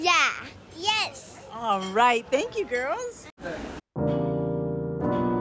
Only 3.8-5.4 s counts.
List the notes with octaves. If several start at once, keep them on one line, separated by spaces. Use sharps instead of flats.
E2 C#3 G3 A#3 D4
B1 A#2 F#3 B3 D4